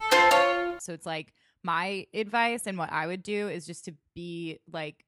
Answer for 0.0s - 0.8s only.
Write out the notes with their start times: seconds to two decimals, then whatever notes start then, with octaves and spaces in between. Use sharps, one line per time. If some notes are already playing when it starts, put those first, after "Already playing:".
Already playing: A4
0.11 F4 C5 C6
0.31 F4 C#5